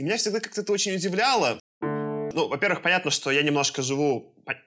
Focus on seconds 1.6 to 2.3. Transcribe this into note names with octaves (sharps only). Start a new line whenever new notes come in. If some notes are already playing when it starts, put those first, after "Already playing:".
D3 A3